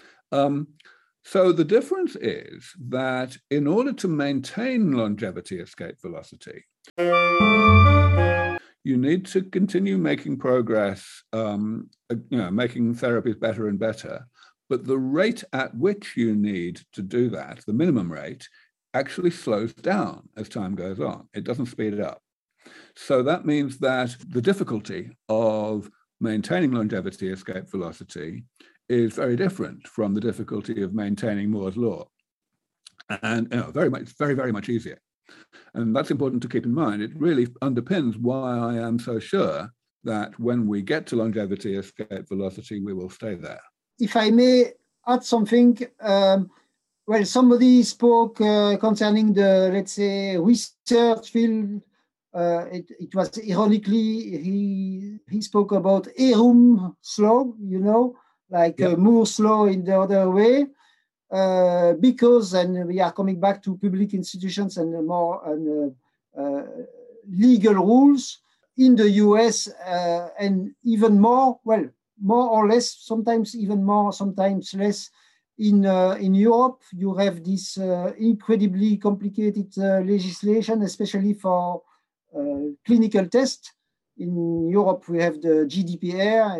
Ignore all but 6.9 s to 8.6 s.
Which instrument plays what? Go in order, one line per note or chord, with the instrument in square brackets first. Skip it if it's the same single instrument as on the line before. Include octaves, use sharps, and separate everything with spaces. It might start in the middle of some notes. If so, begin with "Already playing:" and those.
[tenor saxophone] F3
[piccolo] D6
[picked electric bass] G#3 [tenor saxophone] A3
[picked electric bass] F#2
[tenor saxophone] D4
[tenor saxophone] F3 [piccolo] G#5